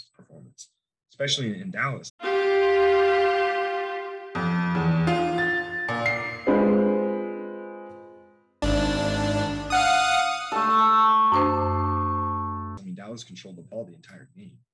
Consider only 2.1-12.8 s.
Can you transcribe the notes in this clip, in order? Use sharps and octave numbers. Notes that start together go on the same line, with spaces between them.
F4 G4
F2
E2
F4
A6
A#2
C7
G#3 C4 F4 B4 C5
G#1 D4
F5 F#5 D#6
A3 A4 A5
F#2 D4 C5